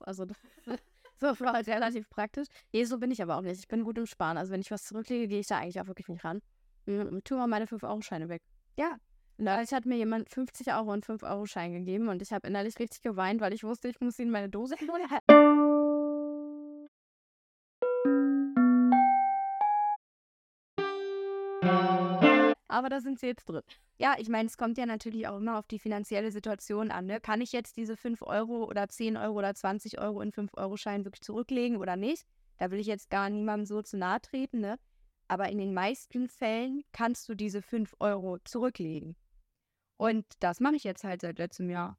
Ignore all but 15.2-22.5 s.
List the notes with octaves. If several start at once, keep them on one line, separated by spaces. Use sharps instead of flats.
D4 D5
B4
C#4
B3
G5
G#5
G4
F3 F#3
A3 C4 D4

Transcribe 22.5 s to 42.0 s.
Aber da sind sie jetzt drin. Ja, ich meine, es kommt ja natürlich auch immer auf die finanzielle Situation an. Ne? Kann ich jetzt diese 5 Euro oder 10 Euro oder 20 Euro in 5-Euro-Schein wirklich zurücklegen oder nicht? Da will ich jetzt gar niemandem so zu nahe treten, ne? aber in den meisten Fällen kannst du diese 5 Euro zurücklegen. Und das mache ich jetzt halt seit letztem Jahr.